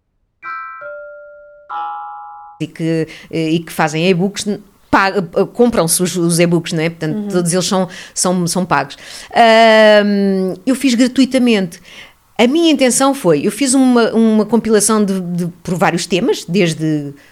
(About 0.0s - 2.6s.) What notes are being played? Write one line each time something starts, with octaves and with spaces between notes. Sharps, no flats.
C6 E6 F6 G6 B6 D7
D5 F6
G#5 B5 C6 D6 E6 F6